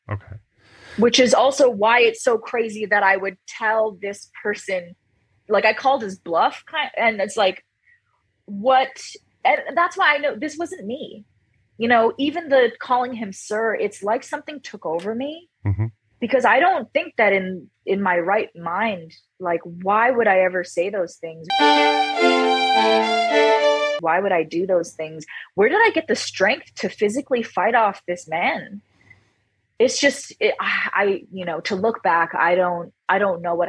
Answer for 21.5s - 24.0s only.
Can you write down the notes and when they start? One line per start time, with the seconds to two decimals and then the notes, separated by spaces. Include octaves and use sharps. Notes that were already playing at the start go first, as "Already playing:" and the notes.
Already playing: G5
21.60 D4 A4
22.17 C4 F4 A4 F5
22.46 G5
22.75 A3 E4 A4
23.04 F5
23.32 D4 A4 E5
23.60 D5